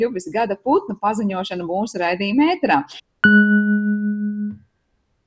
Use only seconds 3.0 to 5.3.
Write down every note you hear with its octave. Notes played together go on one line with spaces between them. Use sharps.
G#3 F#6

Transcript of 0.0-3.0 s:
kļuvusi gada putnu paziņošana mūsu raidījuma ēterā.